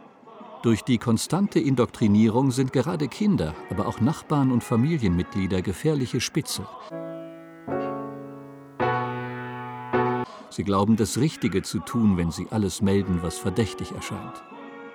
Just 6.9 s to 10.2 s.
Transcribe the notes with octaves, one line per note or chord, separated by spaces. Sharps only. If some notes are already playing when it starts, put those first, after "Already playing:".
Already playing: E3 C#4 E4
C#3 A3 C#4 F#4 A4
B2 B3 F#4 A4
B2 B3 F#4 A4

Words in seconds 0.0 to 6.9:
Durch die konstante Indoktrinierung sind gerade Kinder, aber auch Nachbarn und Familienmitglieder gefährliche Spitze.